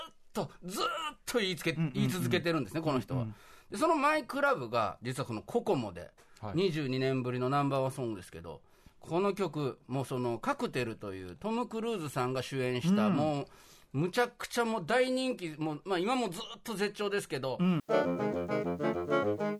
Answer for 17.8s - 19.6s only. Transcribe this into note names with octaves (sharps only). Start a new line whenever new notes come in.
D#3 F#3 A3 D4
F2
C3 D#3 G#3
F2
C3 D#3 G#3
F2
D3 F3 A3 C#4
F2
D3 F3 A3 C#4
G#2
D#3 G#3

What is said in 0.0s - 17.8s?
と、ずーっと言いつけ、言い続けてるんですね、この人は。で、そのマイクラブが、実はこのココモで、22年ぶりのナンバーワンソングですけど、この曲、もうそのカクテルというトム・クルーズさんが主演した、もう、むちゃくちゃもう大人気、もう、まあ今もずっと絶頂ですけど、